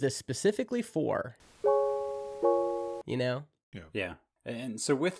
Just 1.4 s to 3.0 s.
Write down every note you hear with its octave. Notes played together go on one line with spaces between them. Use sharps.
G#4 C#5 G#5 C#6
F4 A#4 C#5 G#5 C#6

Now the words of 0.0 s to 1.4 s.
this specifically for,